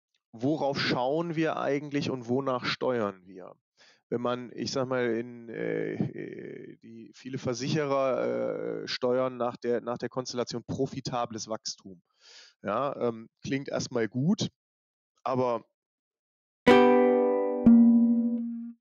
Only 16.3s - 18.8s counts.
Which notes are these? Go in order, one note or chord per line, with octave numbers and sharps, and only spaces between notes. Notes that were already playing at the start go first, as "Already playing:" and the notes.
B3 D4 G4
A#3